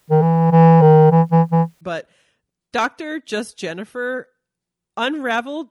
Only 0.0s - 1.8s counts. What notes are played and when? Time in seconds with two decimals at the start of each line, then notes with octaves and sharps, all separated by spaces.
0.10 D#3
0.22 E3
0.52 E3
0.81 D#3
1.11 E3
1.32 E3
1.52 E3